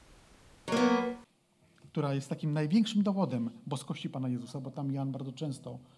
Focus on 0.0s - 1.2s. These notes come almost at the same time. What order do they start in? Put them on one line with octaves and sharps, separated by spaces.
F#3 A#3 B3